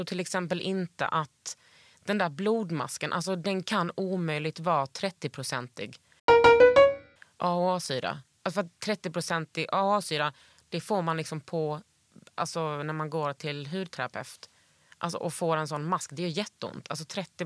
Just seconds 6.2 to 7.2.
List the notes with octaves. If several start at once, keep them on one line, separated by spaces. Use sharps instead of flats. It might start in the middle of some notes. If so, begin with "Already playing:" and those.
A#4
A#4
B4
C#5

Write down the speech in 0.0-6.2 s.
till exempel inte att den där blodmasken, alltså den kan omöjligt vara 30-procentig